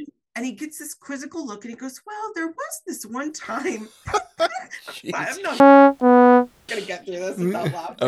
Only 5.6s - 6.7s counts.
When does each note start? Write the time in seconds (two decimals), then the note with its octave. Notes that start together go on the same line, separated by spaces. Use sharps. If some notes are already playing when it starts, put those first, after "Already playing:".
Already playing: C#4
6.02 B3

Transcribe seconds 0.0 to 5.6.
and he gets this quizzical look and he goes well there was this one time. I'm not